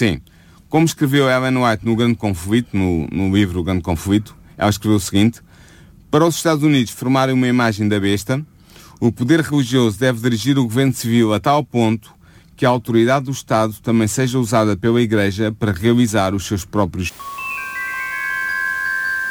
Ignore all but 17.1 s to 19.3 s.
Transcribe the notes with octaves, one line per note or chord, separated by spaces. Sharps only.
C#6
C6 E7
D#7
G6 D7
G6 B6
C7
C6
C#7
C6 G#6
G6
C6
G6
C6 G#6
G6
C6
G#6
G6 A6
G6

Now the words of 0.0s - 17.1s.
Sim. Como escreveu Ellen White no Grande Conflito, no, no livro O Grande Conflito, ela escreveu o seguinte: Para os Estados Unidos formarem uma imagem da besta, o poder religioso deve dirigir o governo civil a tal ponto que a autoridade do Estado também seja usada pela Igreja para realizar os seus próprios